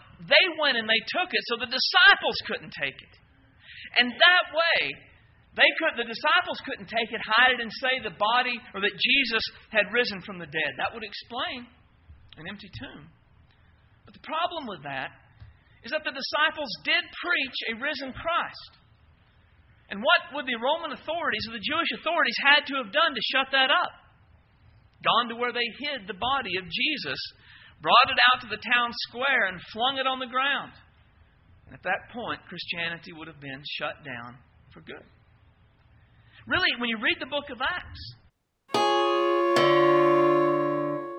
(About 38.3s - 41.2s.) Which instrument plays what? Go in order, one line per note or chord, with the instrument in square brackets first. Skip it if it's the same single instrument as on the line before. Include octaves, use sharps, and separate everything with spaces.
[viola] F4 C#5 [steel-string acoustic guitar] G#4
[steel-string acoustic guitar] D3